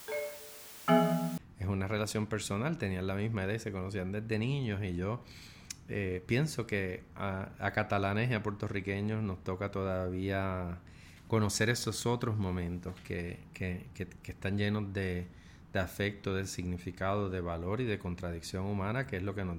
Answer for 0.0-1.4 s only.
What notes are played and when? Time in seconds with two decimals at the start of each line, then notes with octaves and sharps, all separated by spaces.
0.08 A4 D5
0.88 E3 F3 B3 G#4 E5 G#5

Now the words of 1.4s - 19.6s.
es una relación personal, tenían la misma edad se conocían desde niños y yo eh, pienso que a, a catalanes y a puertorriqueños nos toca todavía conocer esos otros momentos que, que, que están llenos de de afecto, de significado, de valor y de contradicción humana, que es lo que nos